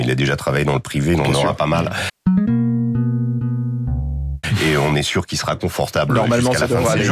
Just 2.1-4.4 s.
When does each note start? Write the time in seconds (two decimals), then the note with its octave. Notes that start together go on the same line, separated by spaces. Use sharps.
2.27 F#3
2.37 G#3
2.47 B2 A#3
2.95 B2
3.41 B2
3.87 C#2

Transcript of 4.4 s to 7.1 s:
et on est sûr qu'il sera confortable Normalement, jusqu'à